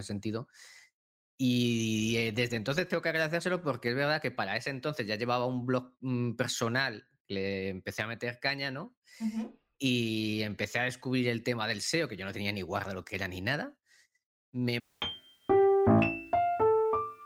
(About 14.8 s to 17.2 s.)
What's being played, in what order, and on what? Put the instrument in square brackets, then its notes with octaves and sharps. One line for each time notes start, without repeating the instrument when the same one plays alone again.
[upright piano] G7
G4
A1
E7
F5
A4
D6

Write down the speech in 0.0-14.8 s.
en ese sentido. Y eh, desde entonces tengo que agradecérselo porque es verdad que para ese entonces ya llevaba un blog mm, personal, le empecé a meter caña, ¿no? Y empecé a descubrir el tema del SEO, que yo no tenía ni guarda lo que era ni nada. Me